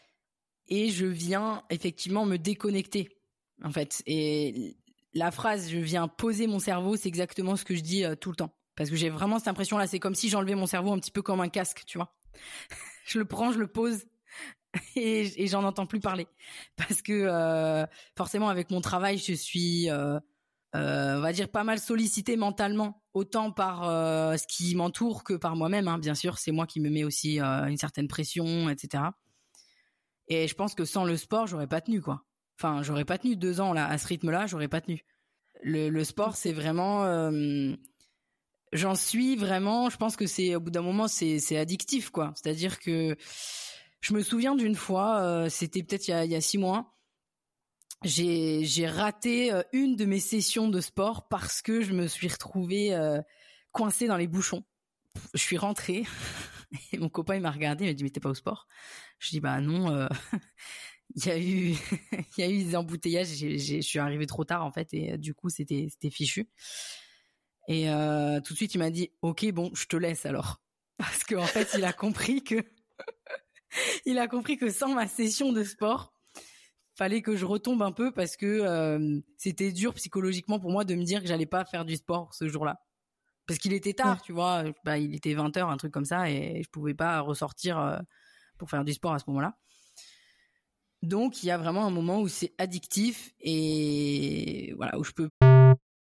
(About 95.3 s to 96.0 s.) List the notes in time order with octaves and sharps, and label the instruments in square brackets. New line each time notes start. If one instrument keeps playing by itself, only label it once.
[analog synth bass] C3